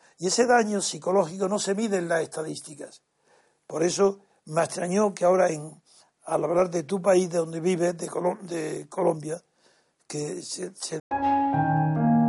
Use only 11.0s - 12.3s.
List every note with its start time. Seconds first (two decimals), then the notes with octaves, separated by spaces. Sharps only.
11.11 C#4 G#5
11.53 D#3 G5
11.96 A#3 F5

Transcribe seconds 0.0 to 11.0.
Y ese daño psicológico no se mide en las estadísticas. Por eso me extrañó que ahora, en, al hablar de tu país, de donde vives, de, Colom de Colombia, que se,